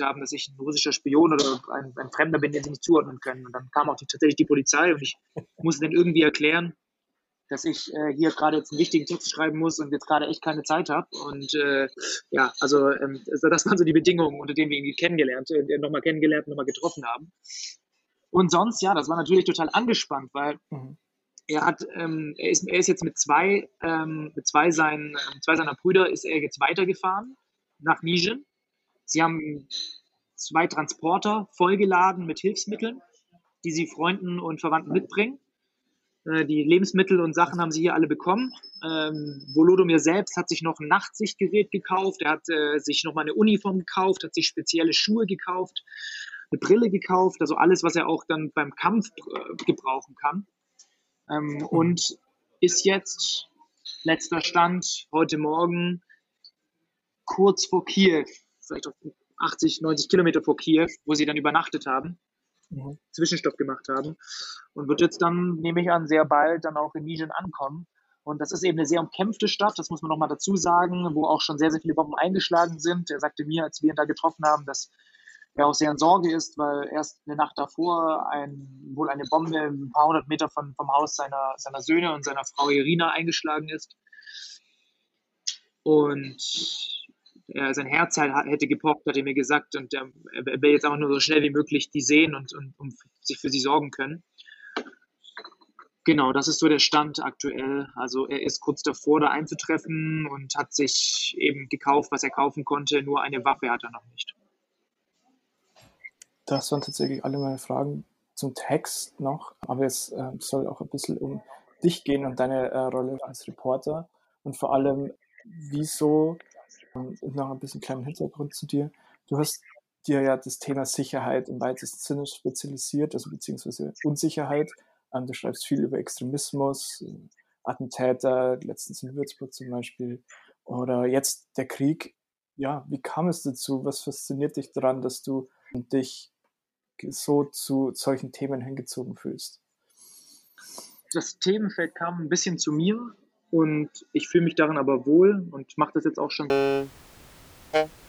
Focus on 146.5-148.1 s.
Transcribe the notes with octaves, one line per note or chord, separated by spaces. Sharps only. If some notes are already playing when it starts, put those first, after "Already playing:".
Already playing: C#3
D#3